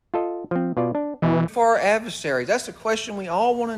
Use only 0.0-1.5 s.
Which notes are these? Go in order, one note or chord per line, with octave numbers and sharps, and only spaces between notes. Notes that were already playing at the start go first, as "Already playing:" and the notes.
F4 A4 D#5
F3 C4
B2 F4 D5
D4
B2 E3 D#5